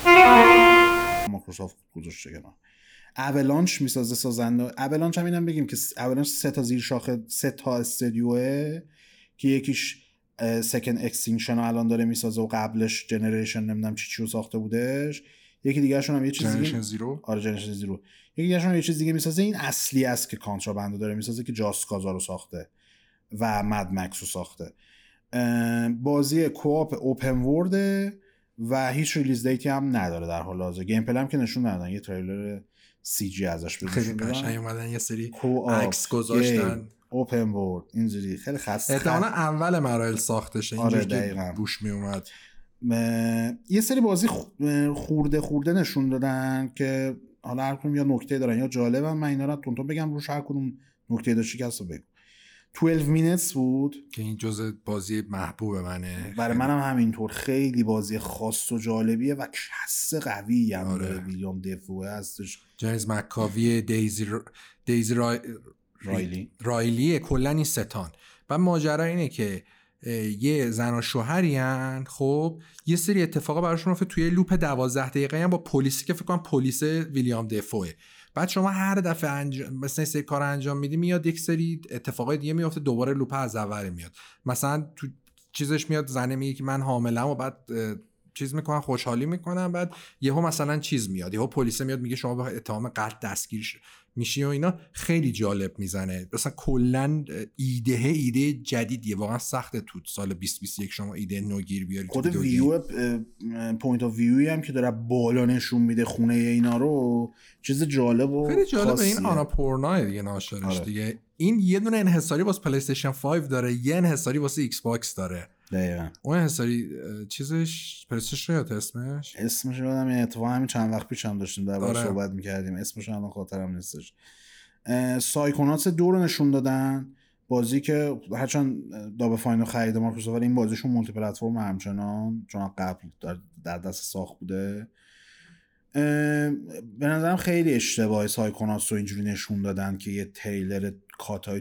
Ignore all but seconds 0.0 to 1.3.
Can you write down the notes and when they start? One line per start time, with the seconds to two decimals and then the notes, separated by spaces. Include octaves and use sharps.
0.06 F4
0.16 F#4
0.25 B3
0.35 A#3
0.44 F4